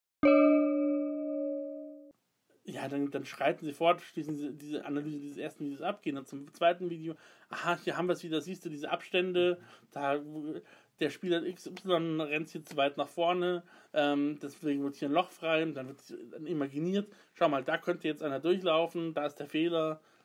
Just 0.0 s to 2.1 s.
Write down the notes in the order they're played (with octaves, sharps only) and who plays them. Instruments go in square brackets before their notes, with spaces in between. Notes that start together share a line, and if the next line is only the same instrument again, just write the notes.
[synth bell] D4 C#5 D#5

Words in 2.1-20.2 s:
ja, dann, dann schreiten sie fort, schließen sie diese Analyse dieses ersten Videos ab, gehen dann zum zweiten Video. Aha, hier haben wir es wieder, siehst du diese Abstände, da der Spieler XY rennt hier zu weit nach vorne, ähm, deswegen wird hier ein Loch frei, dann wird dann imaginiert, schau mal, da könnte jetzt einer durchlaufen, da ist der Fehler,